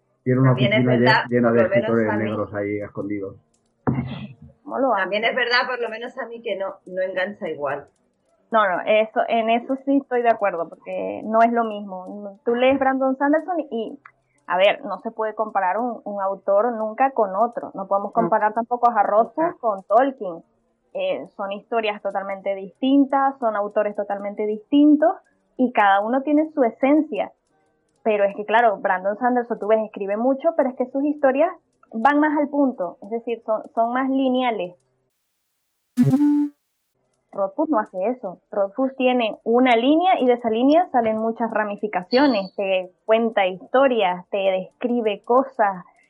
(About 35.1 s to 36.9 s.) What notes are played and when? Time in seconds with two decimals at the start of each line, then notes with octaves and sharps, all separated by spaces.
35.97 B3
36.04 C#3
36.11 C4
36.18 D4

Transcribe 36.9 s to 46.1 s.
Rothfuss no hace eso. Rothfuss tiene una línea y de esa línea salen muchas ramificaciones. Te cuenta historias, te describe cosas,